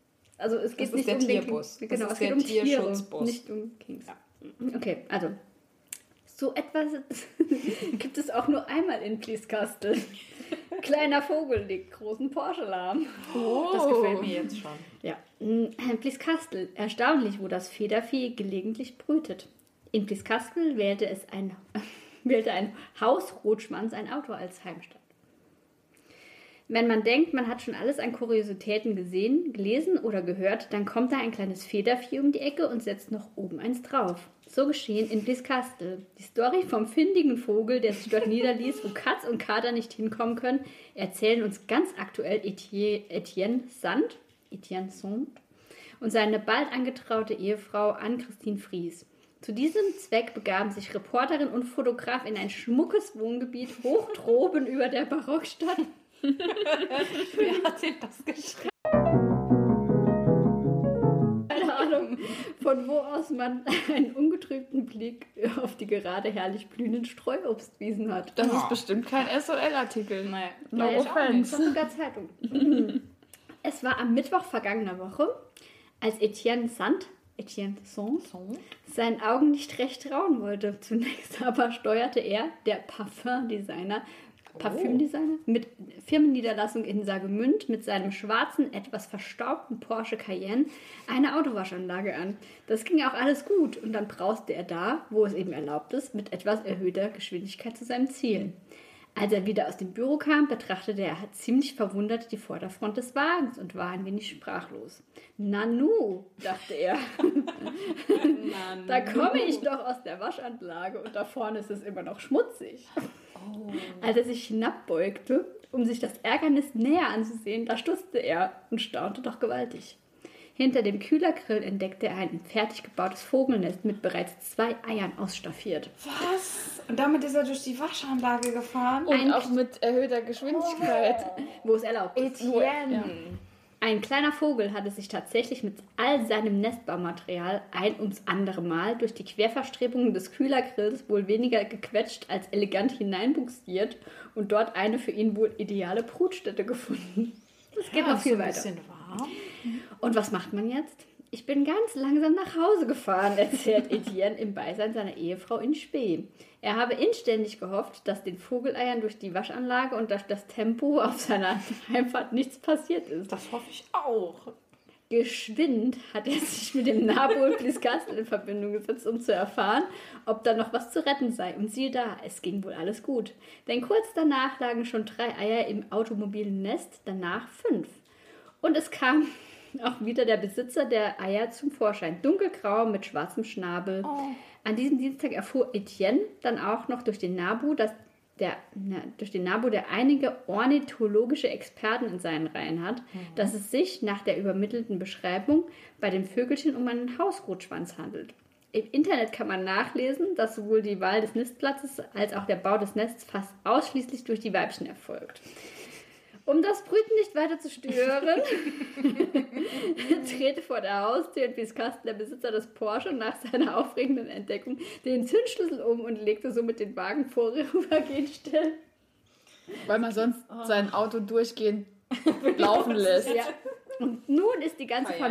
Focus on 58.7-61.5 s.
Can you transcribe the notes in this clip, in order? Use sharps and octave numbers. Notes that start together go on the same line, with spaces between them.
D#5
C2 D5
E5
B2 F#3 A#3
C2
B2 F#3 A#3
C#2
C3 E3 G#3 B3
C#2 D#5
C3 E3 G#3 B3
C#2
C#3 E3
C#2 C#5
A#4
C#3 E3 A4
A2 G#4